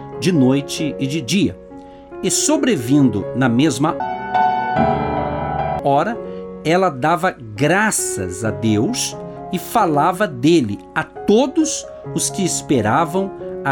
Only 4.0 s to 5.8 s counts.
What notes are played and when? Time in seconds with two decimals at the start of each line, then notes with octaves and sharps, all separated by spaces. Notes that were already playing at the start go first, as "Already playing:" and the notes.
Already playing: C2 B2 E5 F#5 A5
4.34 F#5 A5
4.76 E1 D2 D3 E5 G5
5.17 D5 F#5
5.59 E5 G5